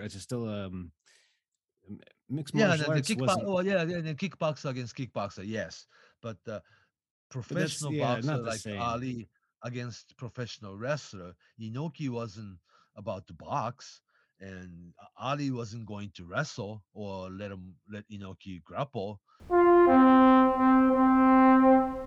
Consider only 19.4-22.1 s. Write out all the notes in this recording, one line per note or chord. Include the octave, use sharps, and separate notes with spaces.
F4
C4
C4
C4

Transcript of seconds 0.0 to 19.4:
It's still um mixed Yeah, martial the, the arts kickbox. wasn't. Oh, yeah, yeah, the kickboxer against kickboxer, yes. But uh, professional yeah, boxer like same. Ali against professional wrestler, Inoki wasn't about to box, and Ali wasn't going to wrestle or let him let Inoki grapple,